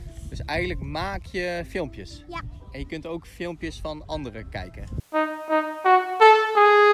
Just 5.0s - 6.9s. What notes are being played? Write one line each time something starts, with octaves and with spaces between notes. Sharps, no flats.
D#4
D#4
F#4
A4
G#4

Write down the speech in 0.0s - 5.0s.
Dus eigenlijk maak je filmpjes. Ja. En je kunt ook filmpjes van anderen kijken.